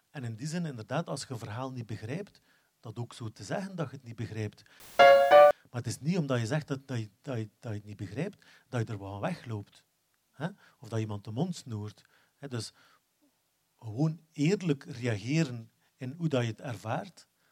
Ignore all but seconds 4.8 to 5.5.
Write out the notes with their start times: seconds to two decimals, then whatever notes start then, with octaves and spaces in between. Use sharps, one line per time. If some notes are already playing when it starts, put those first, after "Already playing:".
4.99 C#5 F5
5.31 D5 F#5